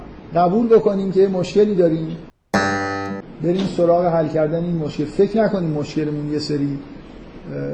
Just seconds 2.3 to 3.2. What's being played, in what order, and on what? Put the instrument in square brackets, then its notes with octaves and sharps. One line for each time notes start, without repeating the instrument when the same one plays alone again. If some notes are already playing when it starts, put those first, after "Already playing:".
[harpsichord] G2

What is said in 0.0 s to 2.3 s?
قبول بکنیم که مشکلی داریم